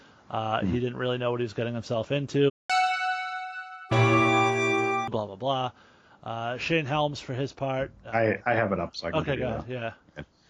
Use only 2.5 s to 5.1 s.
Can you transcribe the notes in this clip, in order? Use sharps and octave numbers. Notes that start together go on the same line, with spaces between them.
F#5 E6
A#2 E4 G4 C#5 D6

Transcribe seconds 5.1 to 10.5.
Blah blah blah. Uh, Shane Helms, for his part, uh, I, I have it up, so I can okay, go ahead, yeah.